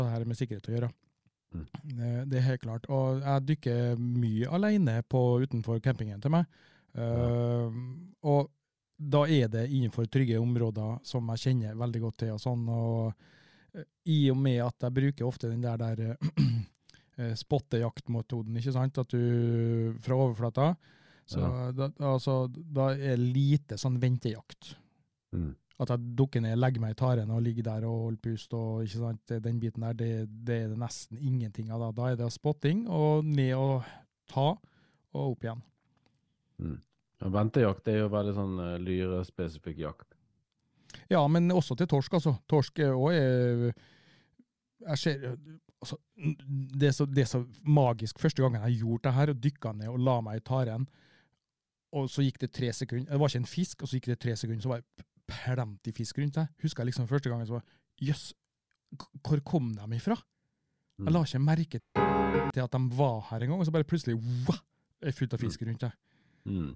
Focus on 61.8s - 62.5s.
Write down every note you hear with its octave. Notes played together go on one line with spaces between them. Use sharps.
C#2 C#3 G3 G#4
C#3 A#4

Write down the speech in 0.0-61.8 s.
det her med sikkerhet å gjøre. Mm. Det, det er helt klart. Og jeg dykker mye alene på, utenfor campingen til meg. Uh, og da er det innenfor trygge områder som jeg kjenner veldig godt til. og sånn, og eh, I og med at jeg bruker ofte den der, der eh, spottejaktmetoden, ikke sant? At du fra overflata så da, altså, da er lite sånn ventejakt. Mm. At jeg dukker ned, legger meg i taren og ligger der og holder pust, og ikke sant, den biten der, det, det er det nesten ingenting av. Da, da er det spotting, og ned og ta, og opp igjen. Mm. Ja, Ventejakt det er jo veldig sånn uh, lyrespesifikk jakt. Ja, men også til torsk, altså. Torsk er òg Jeg ser altså, det, er så, det er så magisk. Første gangen jeg gjorde det her, og dykka ned og la meg i taren, og så gikk det tre sekunder Det var ikke en fisk, og så gikk det tre sekunder, så var det plenty fisk rundt deg. Husker jeg liksom første gangen så var Jøss, hvor kom de ifra? Jeg la ikke merke